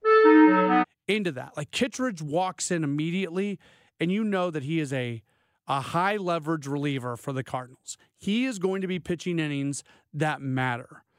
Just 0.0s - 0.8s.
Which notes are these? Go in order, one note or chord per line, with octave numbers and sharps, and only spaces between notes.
A4
D#4
F#3
B3